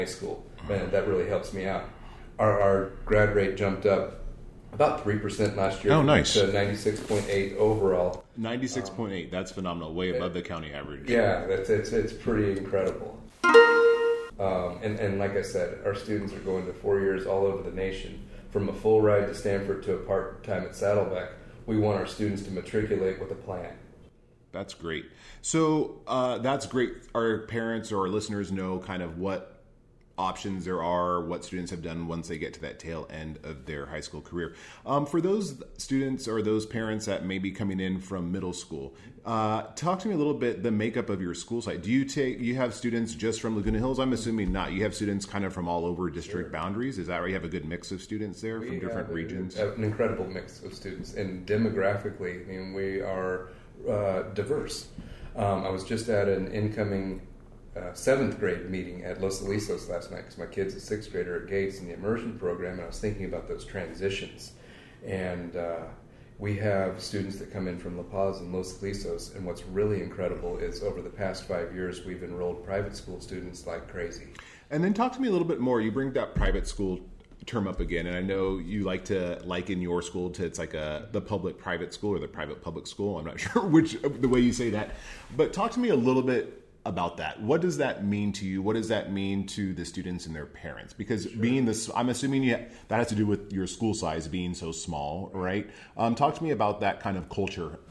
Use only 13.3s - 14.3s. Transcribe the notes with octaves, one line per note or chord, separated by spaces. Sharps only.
F4
D#4
A#4